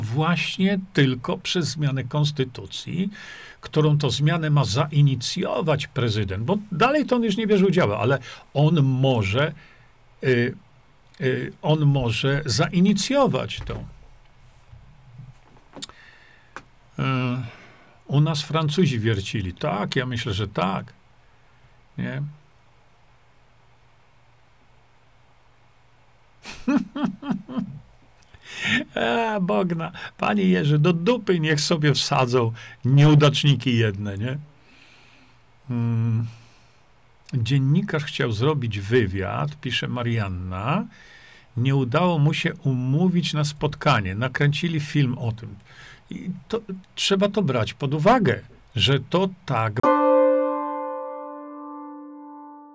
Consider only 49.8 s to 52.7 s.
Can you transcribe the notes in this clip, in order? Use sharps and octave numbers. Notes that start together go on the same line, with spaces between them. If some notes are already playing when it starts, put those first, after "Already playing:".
D4 B4 C5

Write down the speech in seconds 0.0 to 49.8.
właśnie tylko przez zmianę konstytucji, którą to zmianę ma zainicjować prezydent, bo dalej to on już nie bierze udziału, ale on może, y, y, on może zainicjować to. Y, u nas Francuzi wiercili. Tak, ja myślę, że tak. Nie? A, Bogna, panie Jerzy, do dupy niech sobie wsadzą nieudaczniki jedne, nie? Hmm. Dziennikarz chciał zrobić wywiad, pisze Marianna. Nie udało mu się umówić na spotkanie. Nakręcili film o tym. I to, trzeba to brać pod uwagę, że to tak